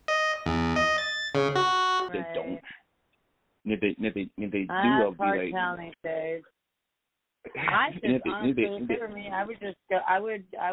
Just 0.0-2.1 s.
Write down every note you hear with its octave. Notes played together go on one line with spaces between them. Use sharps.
D#5
E2
D#5
A6
C#3
F#4